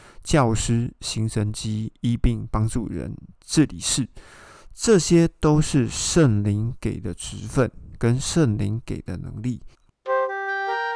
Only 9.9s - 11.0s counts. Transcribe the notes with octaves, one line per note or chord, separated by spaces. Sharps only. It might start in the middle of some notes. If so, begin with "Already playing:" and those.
G4 C5
G4
G5
A#4